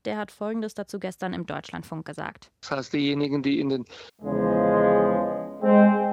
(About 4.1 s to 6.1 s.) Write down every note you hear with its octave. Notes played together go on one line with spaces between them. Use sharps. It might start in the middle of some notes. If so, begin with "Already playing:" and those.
E2 C#3 F3 G#3
G#3 C4